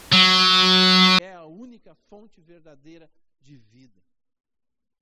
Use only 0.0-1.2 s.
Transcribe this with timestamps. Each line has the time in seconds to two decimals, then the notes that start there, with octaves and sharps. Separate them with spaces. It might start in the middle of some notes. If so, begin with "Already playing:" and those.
0.13 F#3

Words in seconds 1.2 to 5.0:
é a única fonte verdadeira de vida.